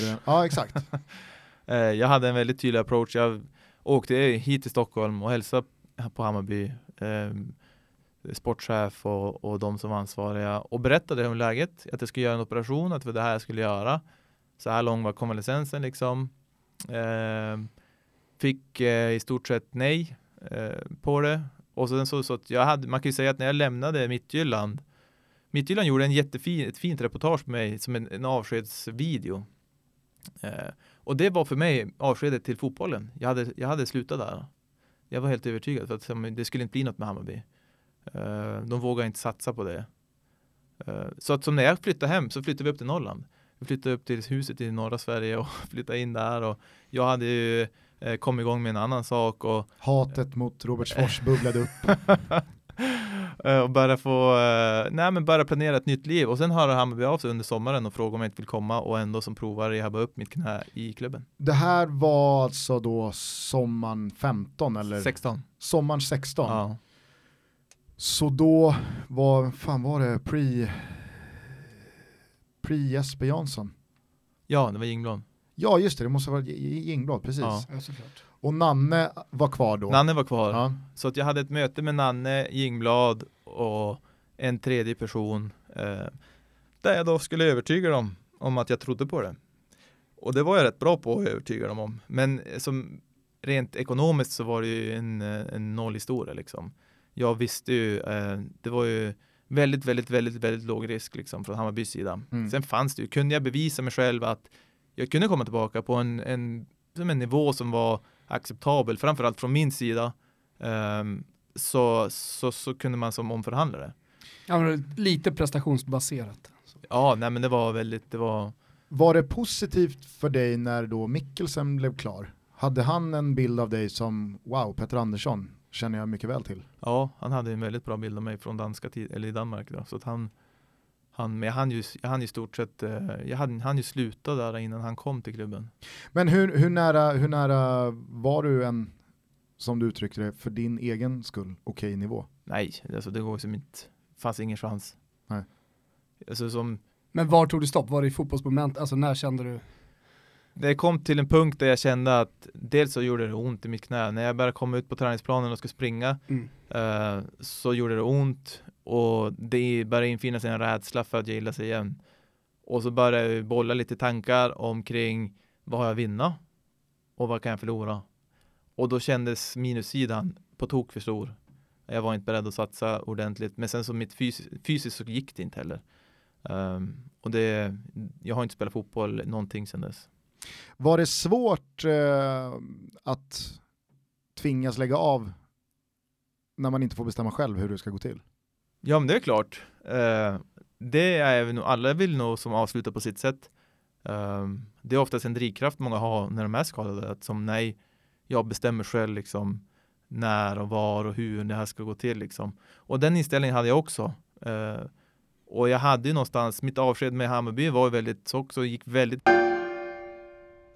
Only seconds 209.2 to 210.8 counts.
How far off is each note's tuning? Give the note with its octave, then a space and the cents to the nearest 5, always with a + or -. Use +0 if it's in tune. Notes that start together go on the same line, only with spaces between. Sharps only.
F4 +10 D5 -25 G5 +0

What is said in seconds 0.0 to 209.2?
När du, ja, exakt. Eh, jag hade en väldigt tydlig approach. Jag åkte hit till Stockholm och hälsade på Hammarby, eh, sportchef och, och de som var ansvariga och berättade om läget, att jag skulle göra en operation, att det var det här jag skulle göra. Så här lång var konvalescensen liksom. Eh, fick eh, i stort sett nej eh, på det. Och sen så, så att jag hade, man kan ju säga att när jag lämnade Midtjylland Midtjylland gjorde en jättefin, ett fint reportage med mig som en, en avskedsvideo. Eh, och det var för mig avskedet till fotbollen. Jag hade, jag hade slutat där. Jag var helt övertygad för att det skulle inte bli något med Hammarby. Eh, de vågade inte satsa på det. Eh, så att som när jag flyttade hem så flyttade vi upp till Norrland. Vi flyttade upp till huset i norra Sverige och flyttade in där och jag hade ju uh, kommit igång med en annan sak. Och, Hatet mot Robertsfors bubblade upp. Eh, och börja få, nej men börja planera ett nytt liv och sen hör Hammarby av sig under sommaren och frågar om jag inte vill komma och ändå som provar rehabba upp mitt knä i klubben. Det här var alltså då sommaren 15 eller? 16. Sommaren 16? Ja. Så då var, fan var det, pre, pre Jesper Jansson? Ja, det var Jingblad. Ja just det, det måste ha varit Jingblad, precis. Ja. Ja, och Nanne var kvar då? Nanne var kvar. Ja. Så att jag hade ett möte med Nanne, Jingblad och en tredje person eh, där jag då skulle övertyga dem om att jag trodde på det. Och det var jag rätt bra på att övertyga dem om. Men som rent ekonomiskt så var det ju en, en nollhistoria liksom. Jag visste ju, eh, det var ju väldigt, väldigt, väldigt, väldigt låg risk liksom från Hammarbys sida. Mm. Sen fanns det ju, kunde jag bevisa mig själv att jag kunde komma tillbaka på en, en, som en nivå som var acceptabel, framförallt från min sida, um, så, så, så kunde man som omförhandlare. Ja, men lite prestationsbaserat. Ja, nej men det var väldigt, det var... Var det positivt för dig när då Mikkelsen blev klar? Hade han en bild av dig som, wow, Petter Andersson känner jag mycket väl till? Ja, han hade en väldigt bra bild av mig från danska tid, eller i Danmark då, så att han, han, men hann ju, hann ju stort sett, eh, jag hann, hann ju sluta där innan han kom till klubben. Men hur, hur, nära, hur nära var du en, som du uttryckte det, för din egen skull, okej okay nivå? Nej, alltså det går som inte, fanns ingen chans. Nej. Alltså som, men var tog du stopp? Var det i fotbollsmoment? Alltså när kände du? Det kom till en punkt där jag kände att dels så gjorde det ont i mitt knä. När jag började komma ut på träningsplanen och skulle springa mm. uh, så gjorde det ont och det började infinna sig en rädsla för att jag illa sig igen. Och så började jag bolla lite tankar omkring vad har jag vinna? Och vad kan jag förlora? Och då kändes minussidan på tok för stor. Jag var inte beredd att satsa ordentligt. Men sen så mitt fys fysiskt så gick det inte heller. Um, och det, jag har inte spelat fotboll någonting sedan dess. Var det svårt eh, att tvingas lägga av när man inte får bestämma själv hur det ska gå till? Ja men det är klart. Eh, det är nog, alla vill nog som avslutar på sitt sätt. Eh, det är oftast en drivkraft många har när de är skadade. Att som nej, jag bestämmer själv liksom när och var och hur det här ska gå till liksom. Och den inställningen hade jag också. Eh, och jag hade ju någonstans, mitt avsked med Hammarby var väldigt, så också gick väldigt,